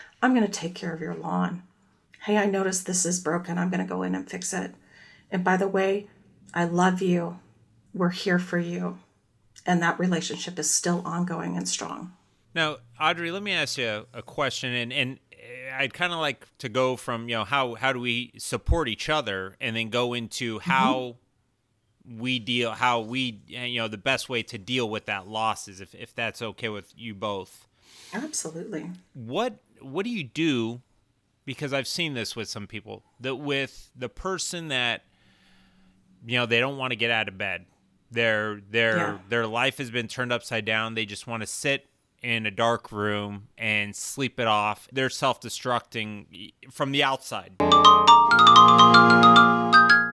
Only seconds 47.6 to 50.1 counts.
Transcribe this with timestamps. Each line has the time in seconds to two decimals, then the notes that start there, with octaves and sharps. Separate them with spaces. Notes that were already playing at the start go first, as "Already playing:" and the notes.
Already playing: F2 D3 G#3 D4
47.72 D6
47.85 C6 D#6
48.08 A#5 D6
48.31 A#2 F3 A#3 F4 G#4 F6
48.39 D#6
48.47 D6
48.56 C6 D#6
48.68 D6
48.79 C6 D#6
48.94 D6 F6
49.10 F6
49.23 D#6
49.36 D6 F6
49.73 D#6 G6
49.90 F6 G#6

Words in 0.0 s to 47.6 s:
I'm going to take care of your lawn. Hey, I noticed this is broken. I'm going to go in and fix it. And by the way, I love you we're here for you. And that relationship is still ongoing and strong. Now, Audrey, let me ask you a question, and, and I'd kind of like to go from you know how how do we support each other, and then go into how mm-hmm. we deal, how we you know the best way to deal with that loss is if if that's okay with you both. Absolutely. What what do you do? Because I've seen this with some people that with the person that you know they don't want to get out of bed. Their their yeah. their life has been turned upside down. They just want to sit in a dark room and sleep it off. They're self-destructing from the outside.